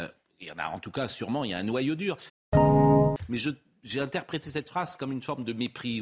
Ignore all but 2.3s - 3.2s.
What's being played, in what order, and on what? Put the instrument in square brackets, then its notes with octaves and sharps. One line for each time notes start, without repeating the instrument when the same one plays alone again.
[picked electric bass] E1 D3 B3 [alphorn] G#3 [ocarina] C#4 [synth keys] D#5 A#5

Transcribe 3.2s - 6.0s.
Mais je, j'ai interprété cette phrase comme une forme de mépris.